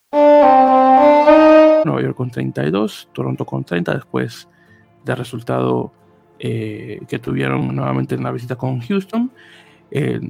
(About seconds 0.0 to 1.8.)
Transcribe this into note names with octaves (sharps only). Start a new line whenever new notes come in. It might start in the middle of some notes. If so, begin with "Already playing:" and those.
D4
C4
C4
D4
D#4